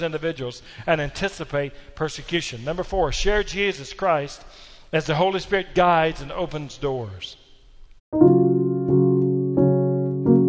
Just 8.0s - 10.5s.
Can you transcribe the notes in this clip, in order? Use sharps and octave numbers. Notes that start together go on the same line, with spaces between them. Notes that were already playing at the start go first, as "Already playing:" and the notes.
D#4
C#3 F#3 F4
C#3 F#3
C#3 F#3 C#4
C#3 F#3 A#3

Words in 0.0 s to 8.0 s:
individuals and anticipate persecution. Number four, share Jesus Christ as the Holy Spirit guides and opens doors.